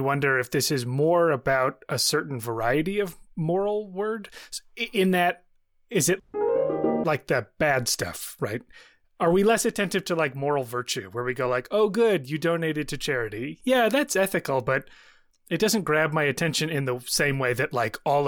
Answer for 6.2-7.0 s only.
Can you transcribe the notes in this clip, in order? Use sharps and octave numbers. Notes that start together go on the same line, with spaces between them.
G#4
A#4
C5
D#3 C#5
G4
A#3 D#4 G4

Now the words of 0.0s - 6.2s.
wonder if this is more about a certain variety of moral word. In that, is it